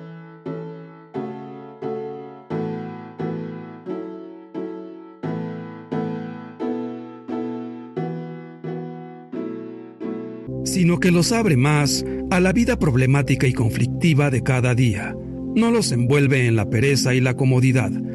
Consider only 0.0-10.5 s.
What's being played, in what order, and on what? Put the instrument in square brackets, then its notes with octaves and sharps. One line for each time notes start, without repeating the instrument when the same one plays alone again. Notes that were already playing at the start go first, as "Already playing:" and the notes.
Already playing: [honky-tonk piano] E3 C#4 A4
E3 C#4 A4
C#3 A3 F#4 A4
C#3 A3 F#4 A4
A2 E3 B3 F#4 A4
A2 E3 B3 F#4 A4
F#3 C#4 E4 A4
F#3 C#4 E4 A4
A2 E3 B3 A4
A2 E3 B3 A4
B2 B3 E4 A4
B2 B3 E4 A4
E3 B3 F#4
E3 B3 F#4
B2 F#3 A3 E4
B2 F#3 A3 E4